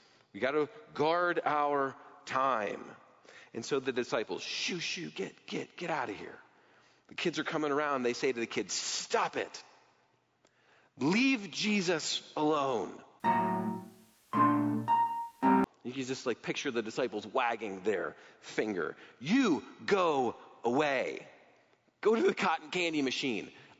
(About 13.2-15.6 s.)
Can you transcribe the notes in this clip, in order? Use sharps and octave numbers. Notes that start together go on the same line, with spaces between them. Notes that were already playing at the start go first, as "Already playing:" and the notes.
A2 F#3 A#3 A#5
A#2 A3 D4 C6
A#5
A2 G3 C4 A#5